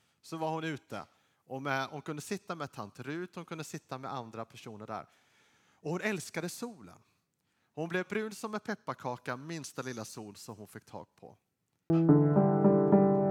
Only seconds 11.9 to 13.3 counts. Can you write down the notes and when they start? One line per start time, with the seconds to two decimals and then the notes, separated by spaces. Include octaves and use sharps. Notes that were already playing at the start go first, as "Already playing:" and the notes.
Already playing: E3
12.09 D3
12.36 G3
12.64 G3
12.92 G3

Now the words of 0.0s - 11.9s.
så var hon ute. Och med, hon kunde sitta med tant Rut, hon kunde sitta med andra personer där. Och hon älskade solen. Hon blev brun som en pepparkaka minsta lilla sol som hon fick tag på.